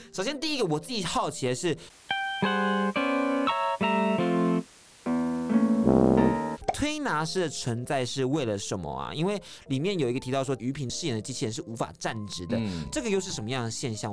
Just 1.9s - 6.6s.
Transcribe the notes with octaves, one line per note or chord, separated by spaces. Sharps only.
G5
G3 G#4 C5 F#5
B3 C#4 C5 D5
C#5 E5 A#5 C#6 E6
G3 A3 E5 A#5
F3 A3 C4 F4
E2
A3 A#3 C#4
C2
D#2 A4 A#5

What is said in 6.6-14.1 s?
推拿师的存在是为了什么啊？因为里面有一个提到说，于平饰演的机器人是无法站直的，嗯、这个又是什么样的现象？